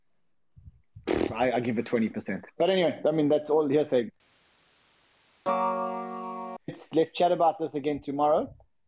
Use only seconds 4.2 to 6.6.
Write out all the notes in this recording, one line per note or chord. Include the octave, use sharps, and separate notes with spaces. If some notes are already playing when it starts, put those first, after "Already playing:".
F#3 A#3 D6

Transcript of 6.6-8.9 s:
Let's, let's chat about this again tomorrow.